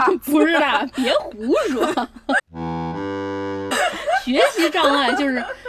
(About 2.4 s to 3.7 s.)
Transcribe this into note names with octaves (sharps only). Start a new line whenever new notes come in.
E2
G2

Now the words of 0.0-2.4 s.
不是的，别胡说。